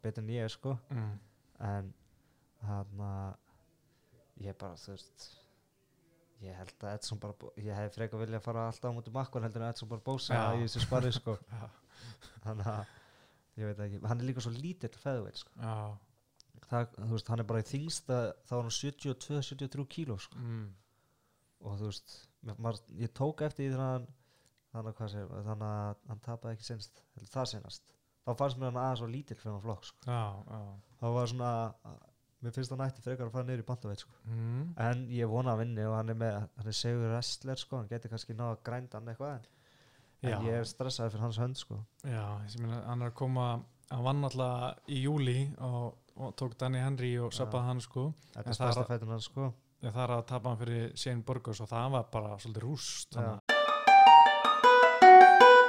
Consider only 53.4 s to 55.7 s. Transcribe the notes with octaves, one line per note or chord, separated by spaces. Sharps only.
D5
D#6
G5
A#5
D5
D#6
B4
E5
F#4
G5
B4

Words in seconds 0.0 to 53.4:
betur ég sko. mm. en hann að ég bara, þú veist ég held að Edson bara ég hef frekar vilja að fara alltaf á móti Makkon heldur en Edson bara bósa í þessu spari sko. þannig að ég veit ekki, hann er líka svo lítill feðveit sko. já það, þú veist, hann er bara í þingsta þá er hann 72-73 kíló sko. mm. og þú veist, maður, ég tók eftir þegar hann þannig að, að hann tapaði ekki senst, það senast þá fannst mér hann aðeins svo lítill fyrir hann flokk sko. já, já þá var svona mér finnst hann ætti frekar að fara niður í bandaveit sko. mm. en ég vona að vinni og hann er með hann er segur wrestler sko, hann getur kannski náða að grænda hann eitthvað en, Já. en ég er stressaði fyrir hans hönd sko. Já, ég meina, hann er að koma hann vann alltaf í júli og, og tók Danny Henry og sappaði hann sko. Þetta En er stærsta fætun hans sko. það er að tapa hann fyrir Shane Burgos og það var bara svolítið rúst þannig